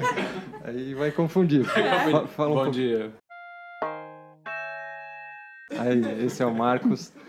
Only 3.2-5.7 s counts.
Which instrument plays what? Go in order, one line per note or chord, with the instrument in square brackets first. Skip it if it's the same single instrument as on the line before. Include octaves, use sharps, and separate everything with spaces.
[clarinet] F5
[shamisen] D#3 [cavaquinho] C5 G5 G#5
[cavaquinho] C#5 E5 [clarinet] G#5 [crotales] G6 A#6 E7